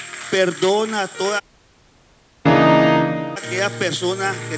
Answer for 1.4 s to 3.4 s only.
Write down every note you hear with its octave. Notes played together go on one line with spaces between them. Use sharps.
C#3 E3 A#3 D4 D#4